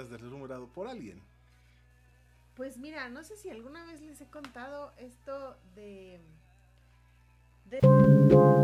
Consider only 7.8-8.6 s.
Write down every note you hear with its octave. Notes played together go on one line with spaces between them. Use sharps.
C#3 G3 C5
D3 G#3
F4 G#4 C5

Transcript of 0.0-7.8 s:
has deslumbrado por alguien? Pues mira, no sé si alguna vez les he contado esto de de